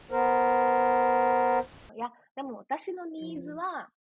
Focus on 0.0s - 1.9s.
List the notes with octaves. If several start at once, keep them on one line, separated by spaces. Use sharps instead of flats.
B3 A#4 C5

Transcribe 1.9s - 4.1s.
うん、いや、でも私のニーズは、